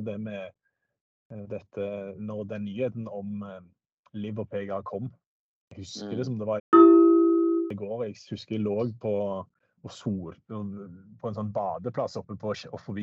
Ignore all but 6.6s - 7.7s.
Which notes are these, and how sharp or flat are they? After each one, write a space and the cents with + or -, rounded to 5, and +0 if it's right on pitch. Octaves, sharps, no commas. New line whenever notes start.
E4 +25 G4 +0 D#6 +35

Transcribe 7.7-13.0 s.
i går. Jeg husker jeg lå på, og sol, på en sånn badeplass oppe på, oppe forbi